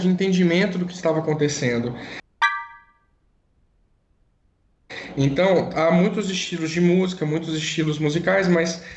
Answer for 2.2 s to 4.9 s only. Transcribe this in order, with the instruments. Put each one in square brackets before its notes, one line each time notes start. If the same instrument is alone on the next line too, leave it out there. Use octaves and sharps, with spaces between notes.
[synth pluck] A#5 D6 G6 G#6 B6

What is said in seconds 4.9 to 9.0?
Então, há muitos estilos de música, muitos estilos musicais, mas